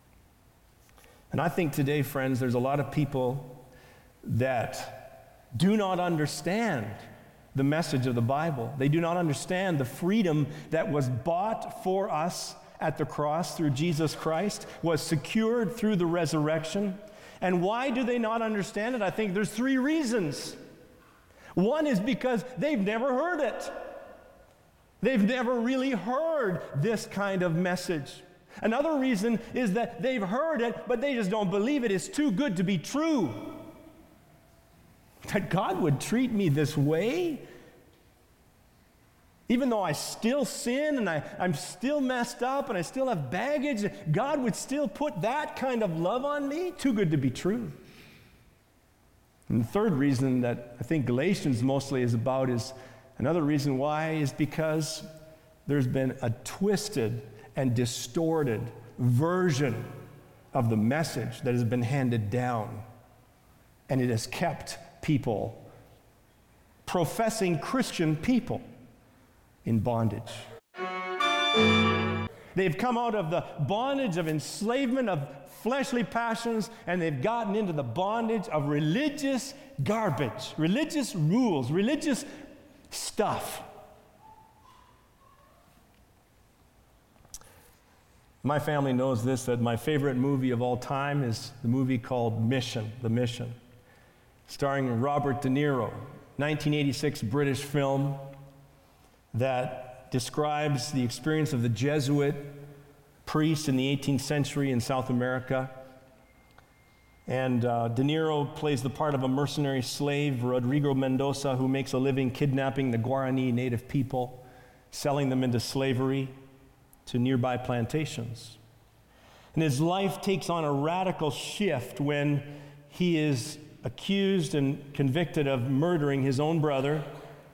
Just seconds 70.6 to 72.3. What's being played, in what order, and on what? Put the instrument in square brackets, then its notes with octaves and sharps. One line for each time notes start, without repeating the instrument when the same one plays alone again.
[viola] F#3 F#4
[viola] D4 F4 [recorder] D6
[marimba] G2 A3 A4 [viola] E3 F#3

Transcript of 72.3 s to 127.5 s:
They've come out of the bondage of enslavement of fleshly passions and they've gotten into the bondage of religious garbage, religious rules, religious stuff. My family knows this that my favorite movie of all time is the movie called Mission, The Mission, starring Robert De Niro, 1986 British film that describes the experience of the Jesuit priest in the 18th century in South America. And uh, De Niro plays the part of a mercenary slave, Rodrigo Mendoza, who makes a living kidnapping the Guarani native people, selling them into slavery to nearby plantations. And his life takes on a radical shift when he is accused and convicted of murdering his own brother